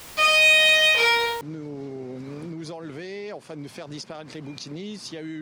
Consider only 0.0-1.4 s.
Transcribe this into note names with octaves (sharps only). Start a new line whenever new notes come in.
D#5
A#4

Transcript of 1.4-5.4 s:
de nous, nous enlever, enfin de nous faire disparaître les bouquinistes, il y a eu